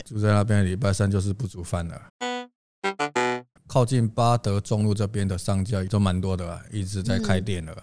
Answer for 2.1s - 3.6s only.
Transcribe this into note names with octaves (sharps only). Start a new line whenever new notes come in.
B3
G3
D3
B2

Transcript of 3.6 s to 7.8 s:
靠近八德中路这边的商家都蛮多的啊，一直在开店了。